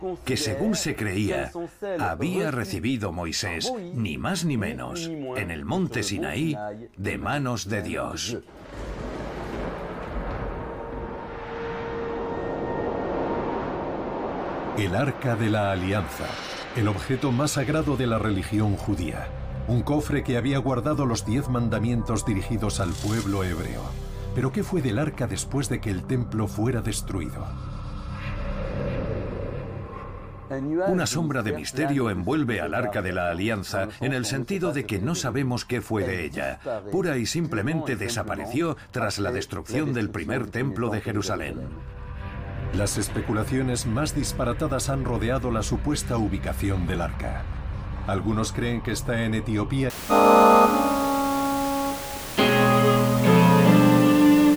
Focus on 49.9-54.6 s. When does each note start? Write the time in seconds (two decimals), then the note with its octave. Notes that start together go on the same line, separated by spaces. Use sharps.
50.10 G#3 A#3 C4 D4 D#6
50.72 C#4
52.39 B2 G#3 C4 G#4 C#5
53.25 F3 G#4 A4 C#5
53.65 G3 D4 C5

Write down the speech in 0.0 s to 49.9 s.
que, según se creía, había recibido Moisés, ni más ni menos, en el monte Sinaí, de manos de Dios. El arca de la alianza, el objeto más sagrado de la religión judía, un cofre que había guardado los diez mandamientos dirigidos al pueblo hebreo. Pero ¿qué fue del arca después de que el templo fuera destruido? Una sombra de misterio envuelve al arca de la alianza en el sentido de que no sabemos qué fue de ella. Pura y simplemente desapareció tras la destrucción del primer templo de Jerusalén. Las especulaciones más disparatadas han rodeado la supuesta ubicación del arca. Algunos creen que está en Etiopía